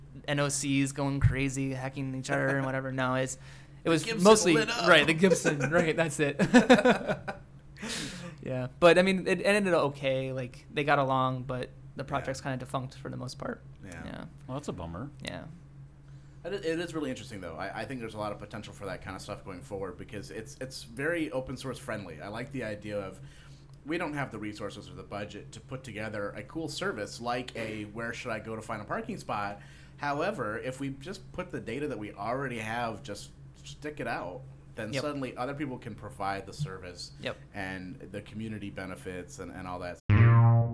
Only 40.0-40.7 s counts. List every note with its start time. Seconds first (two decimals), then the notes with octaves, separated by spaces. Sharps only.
40.09 G#2
40.17 A#2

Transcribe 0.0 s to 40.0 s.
NOCs going crazy, hacking each other and whatever. No, it's it was Gibson mostly lit up. right. The Gibson, right? That's it. yeah, but I mean, it ended okay. Like they got along, but the project's kind of defunct for the most part. Yeah. yeah, Well, that's a bummer. yeah. It is- it is really interesting, though. I, I think there's a lot of potential for that kind of stuff going forward because it's it's very open source friendly. I like the idea of we don't have the resources or the budget to put together a cool service like a where should I go to find a parking spot. However, if we just put the data that we already have, just stick it out, then Yep. suddenly other people can provide the service Yep. and the community benefits and, and all that.